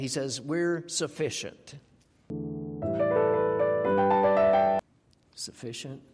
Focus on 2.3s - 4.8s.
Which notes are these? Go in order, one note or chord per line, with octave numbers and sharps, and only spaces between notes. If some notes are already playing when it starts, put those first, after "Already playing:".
Already playing: E2 D3 A3
A2 E3 G3 E5
D5
B4
A4
B4
D5
G2 G3 B4
G5
A5
D5
E5
G5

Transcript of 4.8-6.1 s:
Sufficient?